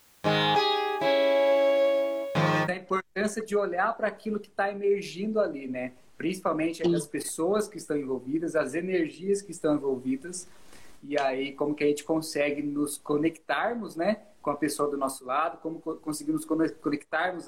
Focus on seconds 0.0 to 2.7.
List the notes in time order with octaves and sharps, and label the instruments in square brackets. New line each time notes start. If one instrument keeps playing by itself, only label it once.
[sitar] G#2 D#3 G#3
G4 G#4
[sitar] C#4 E4 [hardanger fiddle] C#5
[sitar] G#2 D#3 F3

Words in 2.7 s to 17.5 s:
a importância de olhar para aquilo que está emergindo ali, né? Principalmente as pessoas que estão envolvidas, as energias que estão envolvidas, e aí como que a gente consegue nos conectarmos, né, com a pessoa do nosso lado, como conseguimos conectarmos